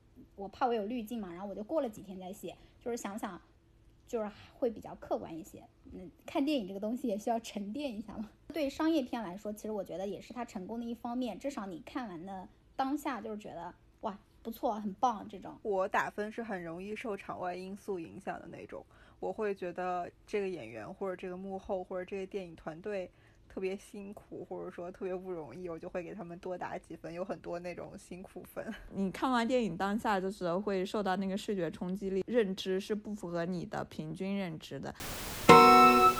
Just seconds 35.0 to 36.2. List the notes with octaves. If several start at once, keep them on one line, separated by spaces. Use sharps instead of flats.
B3 F#4 A#4 C6 E6